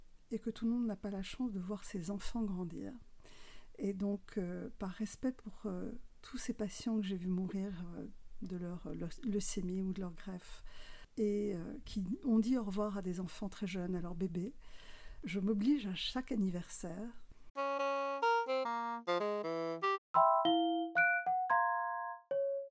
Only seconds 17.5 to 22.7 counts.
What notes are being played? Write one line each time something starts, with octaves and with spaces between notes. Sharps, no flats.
C#4
C#4
A#4
C4
A#3
F3
G#3
E3
G4
E5 G5 B5 C6 E6
E4 F5 G7
F5 F#6 D7
F#5
F5 A#5 C6 G#6
C#5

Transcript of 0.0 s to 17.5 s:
et que tout le monde n'a pas la chance de voir ses enfants grandir. Et donc, euh, par respect pour euh, tous ces patients que j'ai vus mourir de leur leucémie ou de leur greffe, et qui ont dit au revoir à des enfants très jeunes, à leurs bébés, je m'oblige à chaque anniversaire